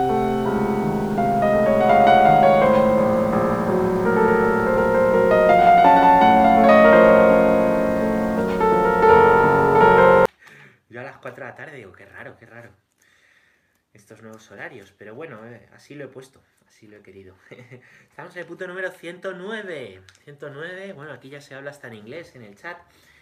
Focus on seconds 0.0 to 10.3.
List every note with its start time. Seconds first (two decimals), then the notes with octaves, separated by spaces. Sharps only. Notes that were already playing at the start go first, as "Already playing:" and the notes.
Already playing: C3 F#5
0.09 A3
0.45 C#2
0.82 D#3
1.17 C3 F5
1.42 D#5
1.53 A3
1.66 C#5
1.80 F#5
1.89 C#2 F5
2.07 F#5
2.25 D#3 F5
2.43 C#5
2.62 A2 C5
2.98 A#1
3.33 A#1
3.69 F#3
4.05 A2 A#4
4.16 A4
4.28 A#4
4.42 A#1
4.66 C5
4.77 A#1 A#4
4.94 C5
5.12 F#3 A#4
5.31 D#5
5.49 F3 F5
5.59 F#5
5.67 F5
5.78 F#5
5.84 C#4 A5
5.96 F#5
6.03 A5
6.21 A2 F#5
6.44 F5
6.57 A3
6.64 C#5
6.69 D#5
6.84 A#4
6.93 F3 C5
7.29 C#4
7.65 A2
8.01 A3
8.37 F#2 A#4
8.60 A4
8.72 F3
8.84 A#4
9.02 A4
9.08 F#1 A#4
9.44 C#3
9.75 A4
9.80 F#2 A#4
9.98 C5